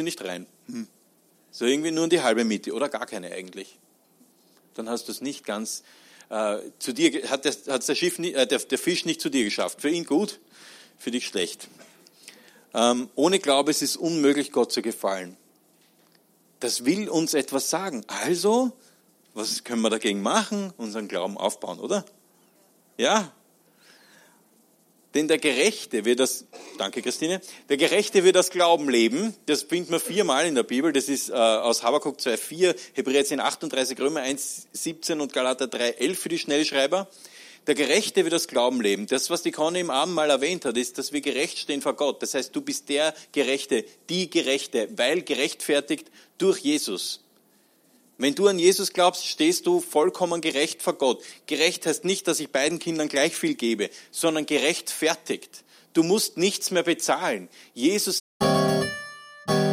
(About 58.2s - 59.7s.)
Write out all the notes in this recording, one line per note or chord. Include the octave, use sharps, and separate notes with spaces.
C3 D#3 G3 A#3 C#5
C#5
C#5
D5
D#3 G3 B3 C#5